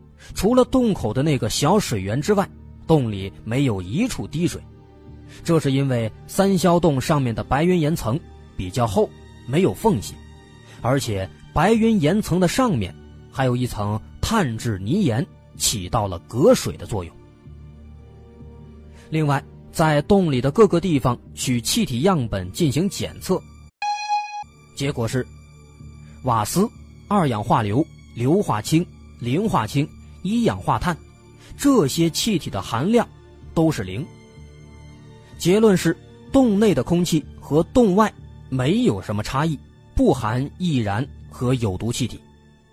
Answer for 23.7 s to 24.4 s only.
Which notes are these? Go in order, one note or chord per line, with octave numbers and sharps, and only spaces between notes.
G#5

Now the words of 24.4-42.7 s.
结果是。瓦斯、二氧化硫、硫化氢、磷化氢、一氧化碳，这些气体的含量都是零。结论是，洞内的空气和洞外没有什么差异，不含易燃和有毒气体。